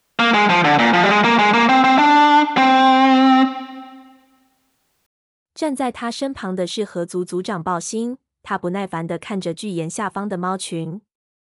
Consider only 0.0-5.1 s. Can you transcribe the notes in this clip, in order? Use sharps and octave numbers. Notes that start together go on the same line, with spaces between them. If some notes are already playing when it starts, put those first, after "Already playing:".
A#3
G#3
F3
D3
A#2
F3
G3
G#3
A#3
G#3
A#3
C4
C4
D4
C4